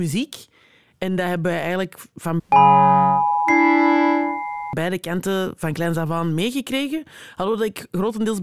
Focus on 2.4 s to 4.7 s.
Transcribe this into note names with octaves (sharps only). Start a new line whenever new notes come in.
C#3 F#3 G#5 B5
D4 E4 C7